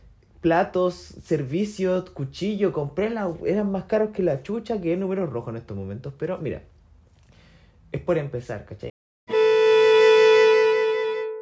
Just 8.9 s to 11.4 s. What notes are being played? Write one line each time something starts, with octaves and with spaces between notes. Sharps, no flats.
A4 B4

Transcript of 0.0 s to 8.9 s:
platos, servicios, cuchillo. Compré la, eran más caros que la chucha, que es número rojo en estos momentos. Pero mira, es por empezar, ¿cachai?